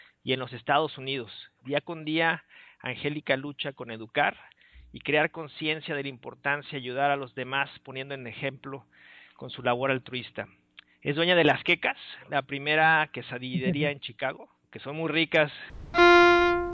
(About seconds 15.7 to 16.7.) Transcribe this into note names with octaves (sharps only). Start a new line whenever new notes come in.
F4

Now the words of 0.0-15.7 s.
y en los Estados Unidos. Día con día, Angélica lucha con educar y crear conciencia de la importancia de ayudar a los demás poniendo en ejemplo con su labor altruista. Es dueña de Las Quecas, la primera quesadillería en Chicago, que son muy ricas,